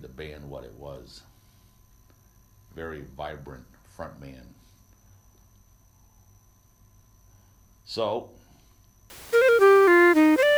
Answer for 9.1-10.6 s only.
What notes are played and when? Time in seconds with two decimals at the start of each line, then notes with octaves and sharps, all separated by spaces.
9.33 A#4
9.42 C5
9.49 A#4
9.60 G4
9.87 F4
10.15 D#4
10.37 C5
10.43 D5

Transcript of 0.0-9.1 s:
the band what it was. Very vibrant front man. So,